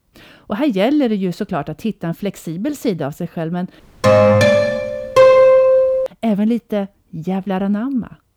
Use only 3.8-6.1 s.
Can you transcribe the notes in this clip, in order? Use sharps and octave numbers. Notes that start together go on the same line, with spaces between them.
G#2 C4
D5
C5